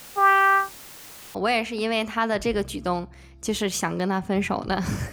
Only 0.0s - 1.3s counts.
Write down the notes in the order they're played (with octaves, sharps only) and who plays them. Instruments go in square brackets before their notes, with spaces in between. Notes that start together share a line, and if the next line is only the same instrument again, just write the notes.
[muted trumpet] G4